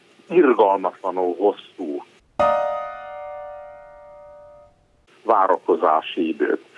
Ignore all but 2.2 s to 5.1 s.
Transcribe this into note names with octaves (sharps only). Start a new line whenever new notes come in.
D5 D#5 F5 F#5 A#5 D#6